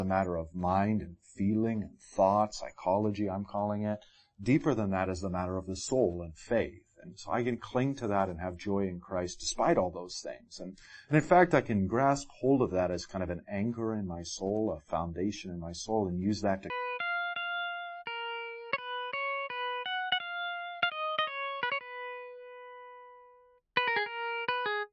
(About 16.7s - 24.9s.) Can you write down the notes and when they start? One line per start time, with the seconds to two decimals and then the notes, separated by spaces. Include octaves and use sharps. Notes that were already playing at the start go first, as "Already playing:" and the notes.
Already playing: B4
17.00 F5
17.36 F5
18.07 A#4
18.73 C#5
18.78 B4
19.13 C#5
19.50 B4
19.86 F#5
20.12 F#5
20.20 F5
20.83 F5
20.92 D#5
21.19 D#5
21.27 C#5
21.63 B4
21.72 C#5
21.81 B4
23.77 B4
23.87 A#4
23.96 G#4
24.06 A#4
24.48 B4
24.66 G#4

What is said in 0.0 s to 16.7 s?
a matter of mind and feeling and thought, psychology I'm calling it. Deeper than that is the matter of the soul and faith. And so I can cling to that and have joy in Christ despite all those things. And, and in fact, I can grasp hold of that as kind of an anchor in my soul, a foundation in my soul, and use that to